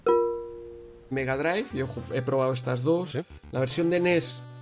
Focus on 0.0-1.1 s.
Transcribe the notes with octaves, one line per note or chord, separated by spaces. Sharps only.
F4 A#4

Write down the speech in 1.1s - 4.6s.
Mega Drive, yo he probado estas dos. Sí. La versión de NES